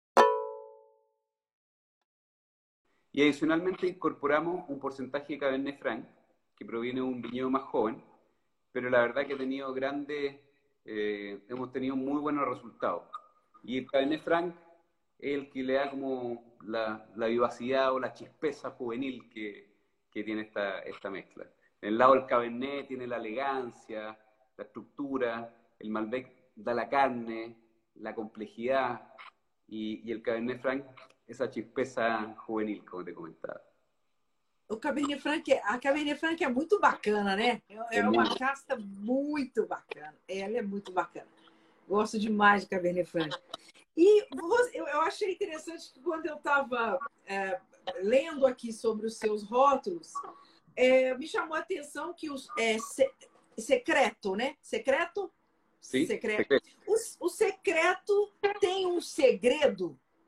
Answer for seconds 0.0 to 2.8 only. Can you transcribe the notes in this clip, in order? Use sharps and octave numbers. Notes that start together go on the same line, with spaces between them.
A4 B4 C#5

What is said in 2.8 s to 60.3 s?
Y adicionalmente incorporamos un porcentaje de Cabernet Franc, que proviene de un viñedo más joven, pero la verdad que ha tenido grandes, eh, hemos tenido muy buenos resultados. Y el Cabernet Franc es el que le da como la, la vivacidad o la chispeza juvenil que, que tiene esta, esta mezcla. El lado del Cabernet tiene la elegancia, la estructura, el Malbec da la carne, la complejidad, y, y el Cabernet Franc, essa chispeza juvenil, como te comentava. O Cabernet Franc, a Cabernet Franc é muito bacana, né? É, é uma casta muito bacana. Ela é muito bacana. Gosto demais de Cabernet Franc. E eu achei interessante que quando eu estava é, lendo aqui sobre os seus rótulos, é, me chamou a atenção que os é, se, secreto, né? Secreto Sim, secreto. secreto. O, o, secreto tem um segredo.